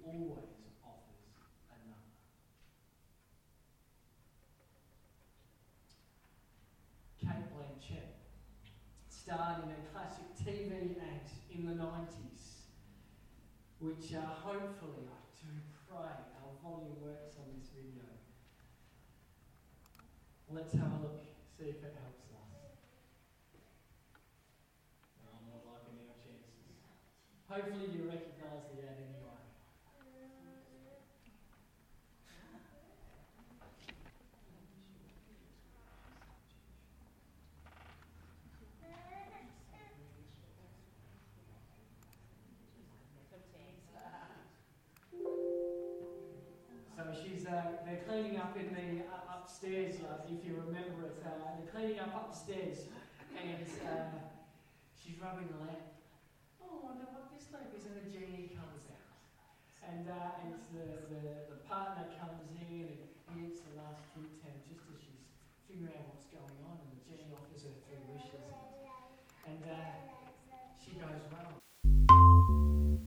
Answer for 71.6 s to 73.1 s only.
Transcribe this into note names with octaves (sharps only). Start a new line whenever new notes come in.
G1
F2 C6
D2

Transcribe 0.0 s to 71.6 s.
always offers another. Cate Blanchett starred in a classic TV act in the 90s, which uh, hopefully, I do pray, our volume works on this video. Let's have a look, see if it helps us. No, I'm not liking our chances. Hopefully you recognise the ad anyway. So she's, uh, they're cleaning up in the uh, upstairs, uh, if you remember it. Uh, they're cleaning up upstairs, and uh, she's rubbing the lamp. Oh, I wonder what this lamp is, and the genie comes out. And, uh, and the, the, the partner comes in and he eats the last fruit tab just as she's figuring out what's going on, and the genie offers her three wishes. And uh, she goes, Well,